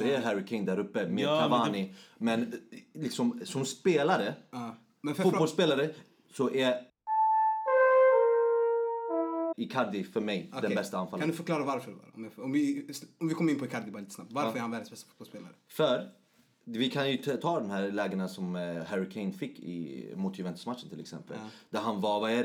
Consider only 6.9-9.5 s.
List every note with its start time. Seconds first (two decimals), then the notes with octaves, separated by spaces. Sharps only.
7.08 A5
7.67 C5
8.11 A#4
9.10 E4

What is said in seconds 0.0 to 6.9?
är Harry Kane där uppe med Ja, men Cavani. Men, eh, liksom som spelare, Ja. Men fotbollsspelare, så är